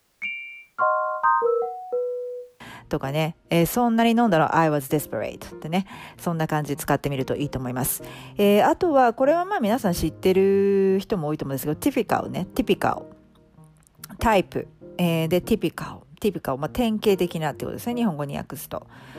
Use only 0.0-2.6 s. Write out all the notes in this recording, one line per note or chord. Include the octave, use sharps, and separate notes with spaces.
C#7 D7 F7
D#5 F#5 C6 C#6 F6
A#5 C6 D#6 G6
A#4 B4 E6
F#5
B4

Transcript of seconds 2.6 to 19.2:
とかね、えー、そんなに飲んだら I was desperate ってね、そんな感じで使ってみるといいと思います。えー、あとは、これはまあ皆さん知ってる人も多いと思うんですけど、typical ね、typical。タイプ。えー、で、typical。typical。まあ典型的なってことですね、日本語に訳すと。